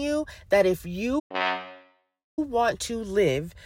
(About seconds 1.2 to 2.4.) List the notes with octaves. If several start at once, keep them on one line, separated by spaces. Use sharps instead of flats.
F#2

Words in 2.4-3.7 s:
want to live